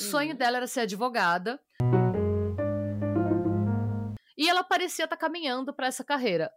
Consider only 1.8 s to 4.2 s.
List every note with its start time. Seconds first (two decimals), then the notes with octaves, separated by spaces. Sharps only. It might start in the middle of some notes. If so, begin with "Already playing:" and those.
Already playing: B2
1.93 F#3 F#4
2.14 F#2 G#3 G#4
2.58 G#2 D4 D5
3.01 D4 D5
3.15 F3 F4
3.25 D#4
3.31 F3 F4
3.44 G#2 F3 F4
3.66 A#3
3.88 A#3